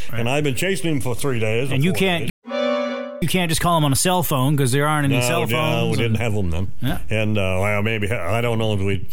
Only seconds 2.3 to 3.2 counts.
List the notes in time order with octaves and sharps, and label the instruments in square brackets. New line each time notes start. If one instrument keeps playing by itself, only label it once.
[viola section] B3 C4 B4 C#5 D5